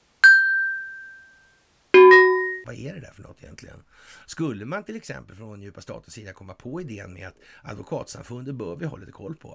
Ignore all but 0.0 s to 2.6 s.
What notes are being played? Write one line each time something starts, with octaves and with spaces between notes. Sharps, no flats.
G6
F#4
A#6